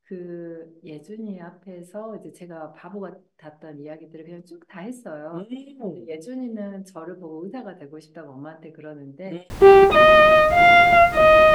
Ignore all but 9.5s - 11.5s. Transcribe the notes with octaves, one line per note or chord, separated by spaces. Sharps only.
G4
D#5
F5
D#5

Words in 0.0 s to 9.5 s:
그 예준이 앞에서 이제 제가 바보 같았던 이야기들을 그냥 쭉다 했어요. 근데 음, 예준이는 저를 보고 의사가 되고 싶다고 엄마한테 그러는데